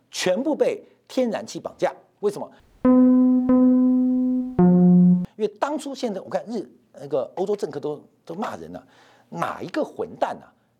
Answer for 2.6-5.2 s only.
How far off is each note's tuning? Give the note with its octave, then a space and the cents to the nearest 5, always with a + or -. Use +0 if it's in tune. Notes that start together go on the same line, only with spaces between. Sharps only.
B3 +45
B3 +45
F3 +40